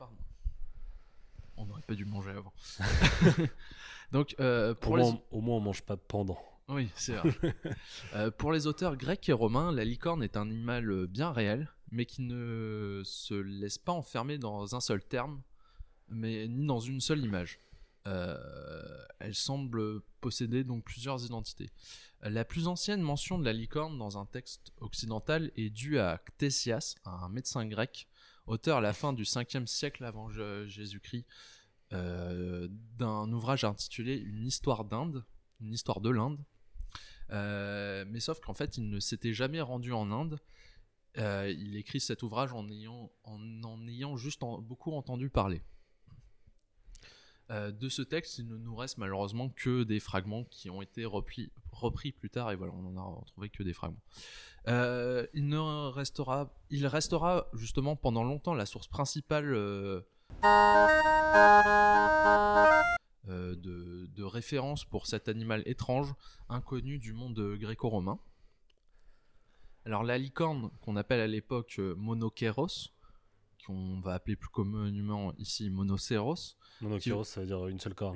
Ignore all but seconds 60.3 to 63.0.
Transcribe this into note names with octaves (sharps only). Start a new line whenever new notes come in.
G#3 A#5
D#4
A#5
D#4
G#3 G#5
G#3
D#4
G#3
D#4
D#5
F5